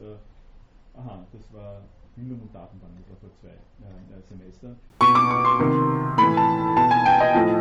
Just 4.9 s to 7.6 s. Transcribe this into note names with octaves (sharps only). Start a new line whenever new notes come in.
B2 C#6
D6
C#6
C6
C3 D#3
A2 E3 B5
A5
B2 A5
G#5
G5
D#5
A2 F3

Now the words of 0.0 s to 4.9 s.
Äh, aha, das war Bildung und Datenbank, das war vor zwei äh, Semestern.